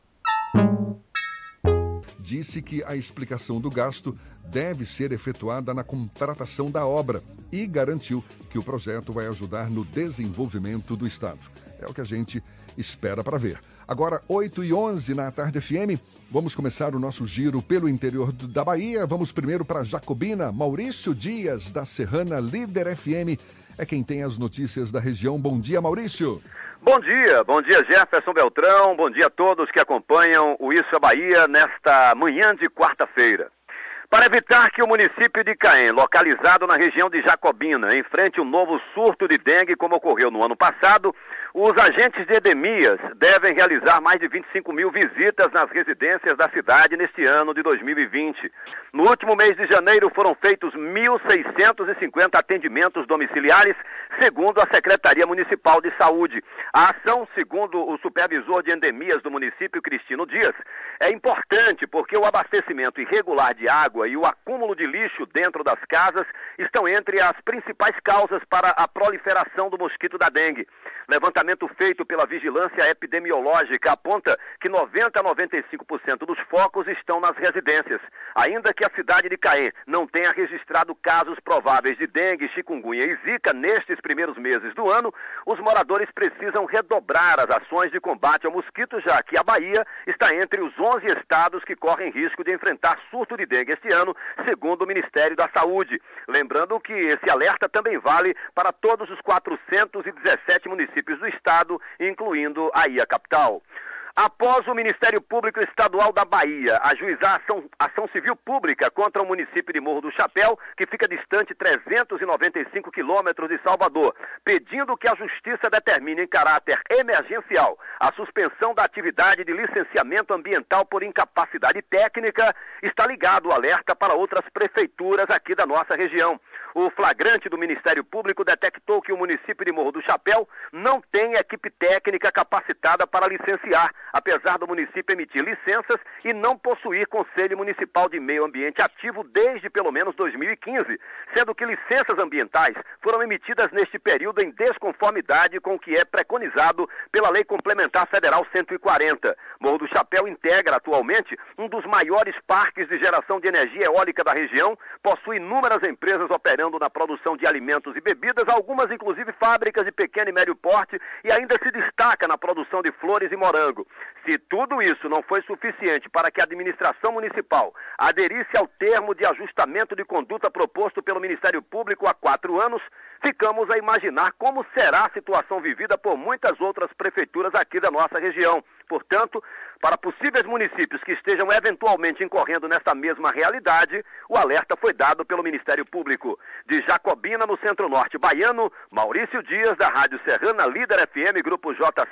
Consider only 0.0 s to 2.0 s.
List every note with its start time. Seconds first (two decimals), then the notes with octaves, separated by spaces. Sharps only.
0.25 A5 A#5 E6
0.54 A2 G3 G#3
1.15 E6 G#6 A#6 C#7
1.64 F2 G#4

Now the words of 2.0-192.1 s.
disse que a explicação do gasto deve ser efetuada na contratação da obra e garantiu que o projeto vai ajudar no desenvolvimento do Estado. É o que a gente espera para ver. Agora, 8 e 11 na Tarde FM, vamos começar o nosso giro pelo interior da Bahia. Vamos primeiro para Jacobina. Maurício Dias, da Serrana Líder FM, é quem tem as notícias da região. Bom dia, Maurício. Bom dia, bom dia Jefferson Beltrão, bom dia a todos que acompanham o Isso é Bahia nesta manhã de quarta-feira. Para evitar que o município de Caém, localizado na região de Jacobina, enfrente um novo surto de dengue como ocorreu no ano passado, os agentes de endemias devem realizar mais de 25 mil visitas nas residências da cidade neste ano de 2020. No último mês de janeiro foram feitos 1.650 atendimentos domiciliares, segundo a Secretaria Municipal de Saúde. A ação, segundo o supervisor de endemias do município, Cristino Dias, é importante porque o abastecimento irregular de água e o acúmulo de lixo dentro das casas estão entre as principais causas para a proliferação do mosquito da dengue. Levantamento feito pela Vigilância Epidemiológica aponta que 90 a 95% dos focos estão nas residências. Ainda que a cidade de Caém não tenha registrado casos prováveis de dengue, chikungunya e zika nestes primeiros meses do ano, os moradores precisam redobrar as ações de combate ao mosquito, já que a Bahia está entre os 11 estados que correm risco de enfrentar surto de dengue este ano, segundo o Ministério da Saúde. Lembrando que esse alerta também vale para todos os 417 municípios do estado, incluindo aí a capital. Após o Ministério Público Estadual da Bahia ajuizar ação, ação civil pública contra o município de Morro do Chapéu, que fica distante 395 quilômetros de Salvador, pedindo que a Justiça determine em caráter emergencial a suspensão da atividade de licenciamento ambiental por incapacidade técnica, está ligado o alerta para outras prefeituras aqui da nossa região. O flagrante do Ministério Público detectou que o município de Morro do Chapéu não tem equipe técnica capacitada para licenciar, apesar do município emitir licenças e não possuir Conselho Municipal de Meio Ambiente ativo desde pelo menos 2015, sendo que licenças ambientais foram emitidas neste período em desconformidade com o que é preconizado pela Lei Complementar Federal 140. Morro do Chapéu integra atualmente um dos maiores parques de geração de energia eólica da região, possui inúmeras empresas operantes na produção de alimentos e bebidas, algumas inclusive fábricas de pequeno e médio porte, e ainda se destaca na produção de flores e morango. Se tudo isso não foi suficiente para que a administração municipal aderisse ao termo de ajustamento de conduta proposto pelo Ministério Público há quatro anos, ficamos a imaginar como será a situação vivida por muitas outras prefeituras aqui da nossa região. Portanto, para possíveis municípios que estejam eventualmente incorrendo nessa mesma realidade, o alerta foi dado pelo Ministério Público. De Jacobina, no centro-norte baiano, Maurício Dias, da Rádio Serrana Líder FM, Grupo J.